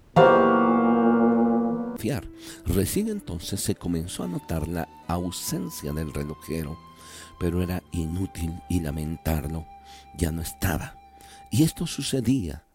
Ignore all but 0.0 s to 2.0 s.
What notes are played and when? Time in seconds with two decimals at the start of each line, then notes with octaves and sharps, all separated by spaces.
0.16 A#2 E3 F#3 A#3 B3 G4 C5 F5